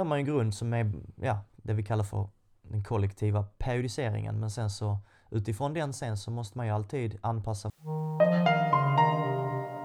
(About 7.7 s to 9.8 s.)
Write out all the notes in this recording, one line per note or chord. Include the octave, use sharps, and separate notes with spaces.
D#3
F3 D#5
D#3 F5
C#3 C6
D#3 A#5
C3
C3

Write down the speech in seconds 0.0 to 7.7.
man en grund som är, ja, det vi kallar för den kollektiva periodiseringen. Men sen så utifrån den sen så måste man ju alltid anpassa